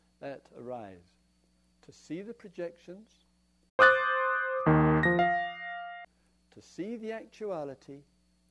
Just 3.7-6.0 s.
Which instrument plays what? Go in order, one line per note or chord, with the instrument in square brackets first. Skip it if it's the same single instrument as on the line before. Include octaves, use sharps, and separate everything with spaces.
[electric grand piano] C5 D6 D#6 F#6 A6
D#2 D#3
F3 A#6
F5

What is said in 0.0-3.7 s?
that arise, to see the projections,